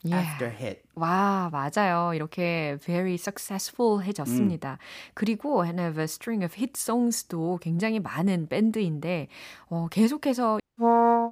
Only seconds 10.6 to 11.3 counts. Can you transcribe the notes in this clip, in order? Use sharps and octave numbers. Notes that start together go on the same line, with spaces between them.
A#3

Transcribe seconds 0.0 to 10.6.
Yeah. after hit. 와, 맞아요. 이렇게 very successful 해졌습니다. 그리고 and have a string of hit songs도 굉장히 많은 밴드인데, 어, 계속해서